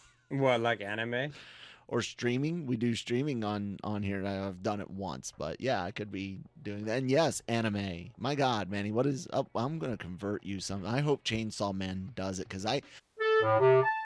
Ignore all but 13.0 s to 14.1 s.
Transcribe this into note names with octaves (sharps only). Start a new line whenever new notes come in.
A4
A2
C3
A5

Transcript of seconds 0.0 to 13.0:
What like anime? Or streaming. We do streaming on on here. I've done it once, but yeah, I could be doing that. And yes, anime. My God, Manny, what is up? I'm gonna convert you some. I hope Chainsaw Man does it because I